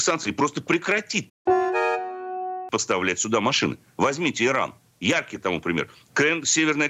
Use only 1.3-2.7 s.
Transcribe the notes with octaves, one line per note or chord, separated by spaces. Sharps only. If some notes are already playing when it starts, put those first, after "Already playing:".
F4 F#4
A#4 D#5 G#5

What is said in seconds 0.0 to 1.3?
санкций и просто прекратить